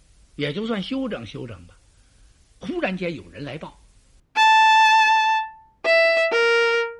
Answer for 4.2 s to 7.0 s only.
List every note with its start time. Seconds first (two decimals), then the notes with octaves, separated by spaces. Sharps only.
4.37 A5
5.85 E5
6.32 A#4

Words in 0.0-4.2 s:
也就算休整休整吧。忽然间有人来报，